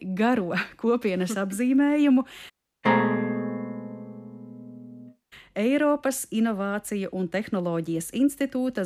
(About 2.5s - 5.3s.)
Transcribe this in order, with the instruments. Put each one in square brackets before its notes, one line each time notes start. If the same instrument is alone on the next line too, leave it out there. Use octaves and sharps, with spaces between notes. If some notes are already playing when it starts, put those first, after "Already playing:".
[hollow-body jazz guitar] B2 G#3 A3 C4 G#4 A#5